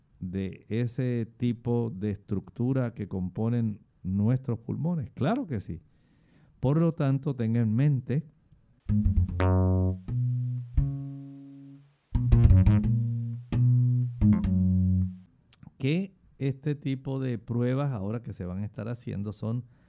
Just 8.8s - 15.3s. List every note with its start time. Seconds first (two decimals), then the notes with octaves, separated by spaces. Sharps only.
8.89 G#2
9.05 F#2
9.17 F2
9.29 F2
9.40 F#2
10.08 B2
10.77 C#3
12.15 B2
12.32 A#2
12.44 F2
12.50 F#2
12.66 G#2
12.84 A#2
13.52 B2
14.21 G#2
14.32 F2
14.44 F#2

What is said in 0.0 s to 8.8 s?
de ese tipo de estructura que componen nuestros pulmones? Claro que sí. Por lo tanto, tenga en mente